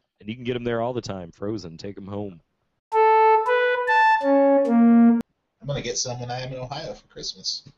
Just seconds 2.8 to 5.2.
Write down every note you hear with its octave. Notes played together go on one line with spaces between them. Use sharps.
A4
B4
A5
C#4
A#3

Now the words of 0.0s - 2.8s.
and you can get them there all the time, frozen. Take them home.